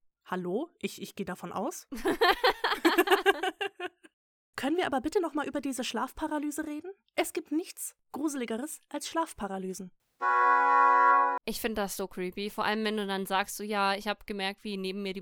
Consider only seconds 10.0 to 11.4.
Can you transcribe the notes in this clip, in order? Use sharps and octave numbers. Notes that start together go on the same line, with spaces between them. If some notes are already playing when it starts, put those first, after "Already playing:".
C#4 F#4 B4